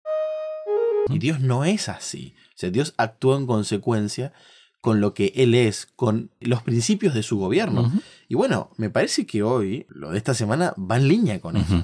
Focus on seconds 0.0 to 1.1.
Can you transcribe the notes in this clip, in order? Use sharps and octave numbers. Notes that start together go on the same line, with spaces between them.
D#5
G#4
A#4
G#4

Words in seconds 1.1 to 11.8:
Y Dios no es así. O sea, Dios actúa en consecuencia con lo que Él es, con los principios de su gobierno. Y bueno, me parece que hoy, lo de esta semana, va en línea con eso,